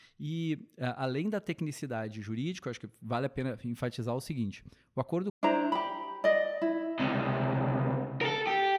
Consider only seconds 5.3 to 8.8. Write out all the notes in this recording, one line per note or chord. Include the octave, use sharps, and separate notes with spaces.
D4 E4 C5 A#5
G4 B5
D5 D#5
E4
C#2 C3
A4 A#4
G4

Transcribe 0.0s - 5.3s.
E, além da tecnicidade jurídica, acho que vale a pena enfatizar o seguinte: o acordo